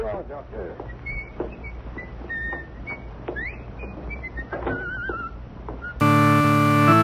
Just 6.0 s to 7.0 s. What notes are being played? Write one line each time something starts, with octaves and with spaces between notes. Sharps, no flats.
A2 D3 D4
A2
E3 E4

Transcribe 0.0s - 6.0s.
you are, Doctor.